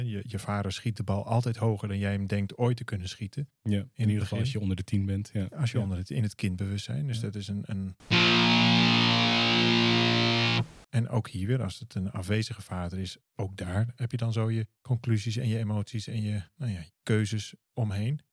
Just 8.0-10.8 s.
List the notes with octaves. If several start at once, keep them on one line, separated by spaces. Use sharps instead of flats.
A#2 F3